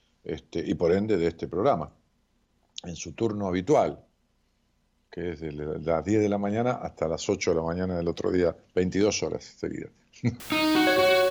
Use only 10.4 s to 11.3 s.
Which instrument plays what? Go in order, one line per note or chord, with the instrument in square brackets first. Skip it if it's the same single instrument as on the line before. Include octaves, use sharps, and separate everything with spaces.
[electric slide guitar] D#4
F#4
[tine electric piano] C#5
[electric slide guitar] F#4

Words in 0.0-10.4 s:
Este, y por ende de este programa, en su turno habitual, que es de las 10 de la mañana hasta las 8 de la mañana del otro día, 22 horas seguidas.